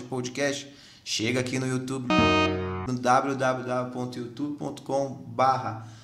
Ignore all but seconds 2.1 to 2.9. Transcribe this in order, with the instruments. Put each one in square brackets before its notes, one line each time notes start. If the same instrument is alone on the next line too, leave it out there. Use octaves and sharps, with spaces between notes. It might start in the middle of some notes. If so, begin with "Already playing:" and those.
Already playing: [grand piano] F#3 F#4 [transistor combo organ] D#4
[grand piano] F#2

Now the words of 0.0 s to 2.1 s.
podcast, chega aqui no YouTube